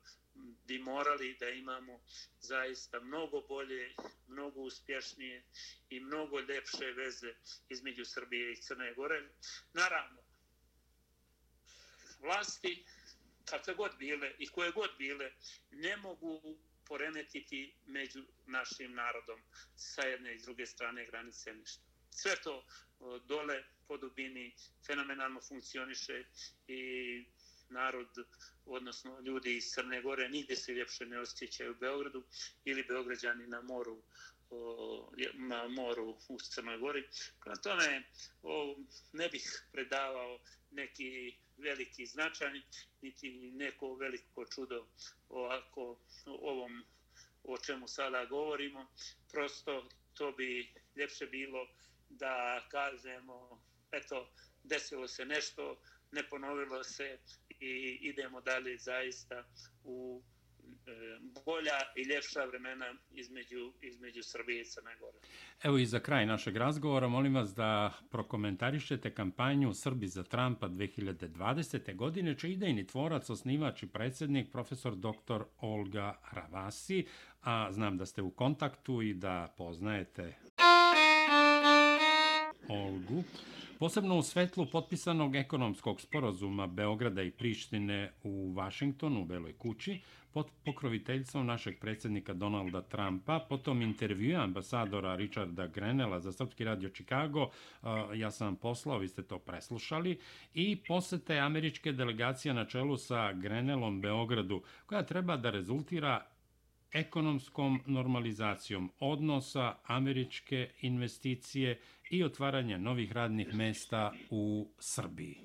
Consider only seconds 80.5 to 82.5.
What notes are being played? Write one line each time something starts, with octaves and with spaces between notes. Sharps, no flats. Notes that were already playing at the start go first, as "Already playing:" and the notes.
F4
D#4
D4
D4
D#4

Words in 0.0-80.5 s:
bi morali da imamo zaista mnogo bolje, mnogo uspješnije i mnogo lepše veze između Srbije i Crne Gore. Naravno, vlasti, kakve god bile i koje god bile, ne mogu poremetiti među našim narodom sa jedne i druge strane granice ništa. Sve to e, dole po dubini fenomenalno funkcioniše i narod, odnosno ljudi iz Crne Gore, nigde se ljepše ne osjećaju u Beogradu ili Beograđani na moru na moru u Crnoj Gori. Prema tome, o, ne bih predavao neki veliki značaj, niti neko veliko čudo ovako ovom o čemu sada govorimo. Prosto to bi ljepše bilo da kažemo, eto, desilo se nešto, ne ponovilo se i idemo dalje zaista u E, bolja i ljepša vremena između, između Srbije i Crne Gore. Evo i za kraj našeg razgovora molim vas da prokomentarišete kampanju Srbi za Trumpa 2020. godine, čiji idejni tvorac, osnivač i predsjednik, profesor dr. Olga Ravasi, a znam da ste u kontaktu i da poznajete